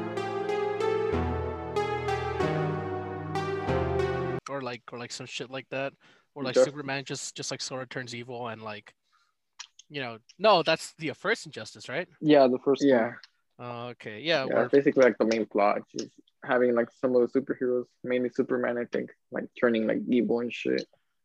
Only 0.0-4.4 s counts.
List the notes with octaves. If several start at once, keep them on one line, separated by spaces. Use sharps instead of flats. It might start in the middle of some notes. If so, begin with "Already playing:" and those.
Already playing: A2 F3 G#4
G4
G#4
A4
E2 B2
G#4
G4
G2 D#3 F#4
G4
E2 C3 F3
F#4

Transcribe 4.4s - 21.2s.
Or like or like some shit like that, or like Injustice. Superman just just like sort of turns evil and like, you know, no, that's the uh, first Injustice, right? Yeah, the first Yeah, one. Uh, okay, yeah, yeah, where- basically like the main plot. is having like some of the superheroes, mainly Superman, I think, like turning like evil and shit.